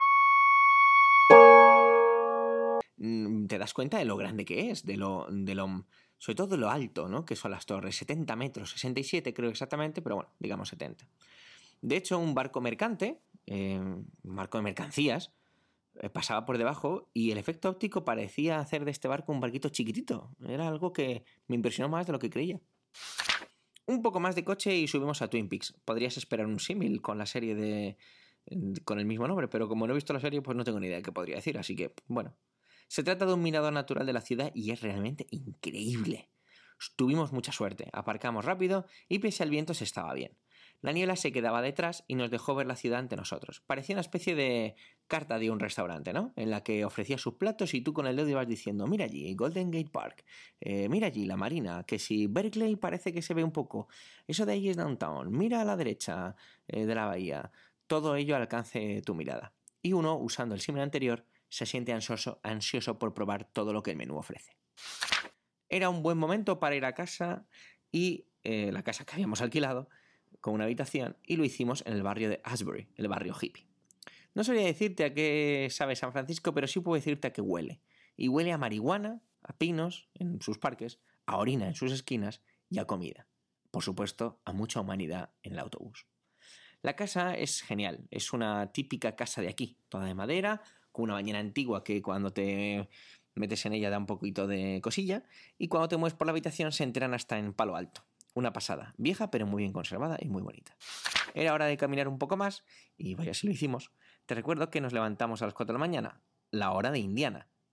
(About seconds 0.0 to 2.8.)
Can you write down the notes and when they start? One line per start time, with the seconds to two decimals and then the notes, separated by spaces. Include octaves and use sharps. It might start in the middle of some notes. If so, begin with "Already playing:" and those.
0.01 C#6
1.30 A#3 C#5 G#5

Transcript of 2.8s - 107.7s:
mm, te das cuenta de lo grande que es, de lo, de lo, sobre todo lo alto, ¿no? Que son las torres, 70 metros, 67 creo exactamente, pero bueno, digamos 70. De hecho, un barco mercante, eh, un barco de mercancías, eh, pasaba por debajo y el efecto óptico parecía hacer de este barco un barquito chiquitito. Era algo que me impresionó más de lo que creía. Un poco más de coche y subimos a Twin Peaks. Podrías esperar un símil con la serie de. con el mismo nombre, pero como no he visto la serie, pues no tengo ni idea de qué podría decir, así que, bueno. Se trata de un mirador natural de la ciudad y es realmente increíble. Tuvimos mucha suerte, aparcamos rápido y pese al viento se estaba bien. La niebla se quedaba detrás y nos dejó ver la ciudad ante nosotros. Parecía una especie de carta de un restaurante, ¿no? En la que ofrecía sus platos y tú con el dedo ibas diciendo, mira allí, Golden Gate Park, eh, mira allí, la Marina, que si Berkeley parece que se ve un poco, eso de ahí es Downtown, mira a la derecha eh, de la bahía, todo ello alcance tu mirada. Y uno, usando el símbolo anterior, se siente ansioso, ansioso por probar todo lo que el menú ofrece. Era un buen momento para ir a casa y eh, la casa que habíamos alquilado con una habitación y lo hicimos en el barrio de Asbury, el barrio hippie. No sabría decirte a qué sabe San Francisco, pero sí puedo decirte a qué huele. Y huele a marihuana, a pinos en sus parques, a orina en sus esquinas y a comida. Por supuesto, a mucha humanidad en el autobús. La casa es genial, es una típica casa de aquí, toda de madera, una bañera antigua que cuando te metes en ella da un poquito de cosilla, y cuando te mueves por la habitación se enteran hasta en palo alto. Una pasada, vieja pero muy bien conservada y muy bonita. Era hora de caminar un poco más, y vaya si lo hicimos. Te recuerdo que nos levantamos a las 4 de la mañana, la hora de Indiana.